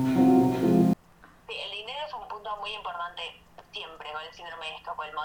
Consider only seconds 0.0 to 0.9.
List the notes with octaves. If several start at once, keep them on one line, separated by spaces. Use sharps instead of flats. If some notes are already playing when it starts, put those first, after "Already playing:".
Already playing: C3
F#3 C4 F4
C3
F3 G#3